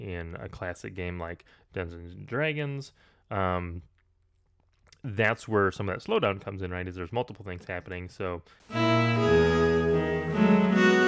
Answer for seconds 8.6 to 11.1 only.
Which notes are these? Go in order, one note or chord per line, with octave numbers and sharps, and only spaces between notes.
A#2 E4
E2 G#4
D#3
F#3 G#3 A3
B3 F#4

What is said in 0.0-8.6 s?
in a classic game like Dungeons and Dragons, um, that's where some of that slowdown comes in, right? Is there's multiple things happening. So